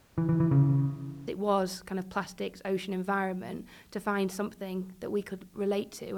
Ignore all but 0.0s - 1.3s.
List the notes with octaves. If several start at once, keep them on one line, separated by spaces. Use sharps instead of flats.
E3
E3
E3
C#3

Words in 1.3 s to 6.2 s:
it was kind of plastics, ocean environment to find something that we could relate to.